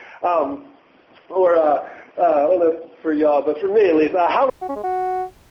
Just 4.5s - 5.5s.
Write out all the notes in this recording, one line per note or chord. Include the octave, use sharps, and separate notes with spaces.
F#4
C#4
G#3
F#4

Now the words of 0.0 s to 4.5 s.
Um, or, uh, uh, I don't know for y'all, but for me at least, uh, how,